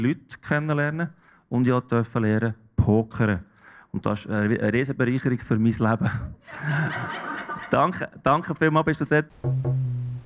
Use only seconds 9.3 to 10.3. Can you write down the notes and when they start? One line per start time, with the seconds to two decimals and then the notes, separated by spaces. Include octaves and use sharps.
9.44 C3
9.65 C3
9.85 B2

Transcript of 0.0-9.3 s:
Leute kennenlernen und ich durfte lernen pokern. Und das ist eine riesige Bereicherung für mein Leben. danke, danke vielmals, bist du dort